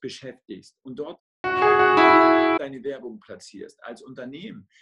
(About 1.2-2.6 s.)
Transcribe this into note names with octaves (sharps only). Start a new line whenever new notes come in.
F#4
G#4
F#4
E4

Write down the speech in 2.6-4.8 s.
deine Werbung platzierst als Unternehmen,